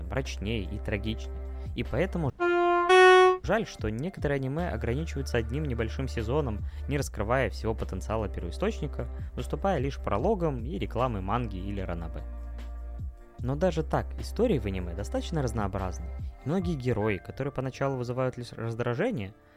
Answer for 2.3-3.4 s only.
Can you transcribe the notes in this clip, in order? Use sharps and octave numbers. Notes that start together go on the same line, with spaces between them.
F4
F#4